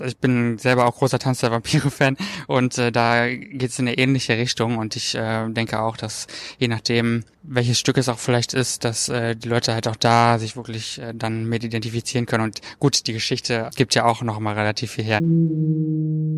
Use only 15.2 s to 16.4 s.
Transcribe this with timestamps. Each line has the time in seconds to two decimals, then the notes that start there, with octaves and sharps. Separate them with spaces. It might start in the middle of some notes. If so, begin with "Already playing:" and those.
Already playing: E3
15.46 D#3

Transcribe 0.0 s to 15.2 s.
Ich bin selber auch großer Tanz der Vampire-Fan und äh, da geht es in eine ähnliche Richtung. Und ich äh, denke auch, dass je nachdem, welches Stück es auch vielleicht ist, dass äh, die Leute halt auch da sich wirklich äh, dann mit identifizieren können. Und gut, die Geschichte gibt ja auch noch mal relativ viel her.